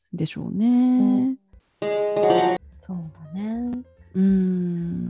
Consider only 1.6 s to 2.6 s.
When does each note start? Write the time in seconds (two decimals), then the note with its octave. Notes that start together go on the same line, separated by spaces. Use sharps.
1.82 G#3
2.16 G#3
2.23 F#3
2.30 F3
2.38 F#3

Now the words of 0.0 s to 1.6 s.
でしょうね。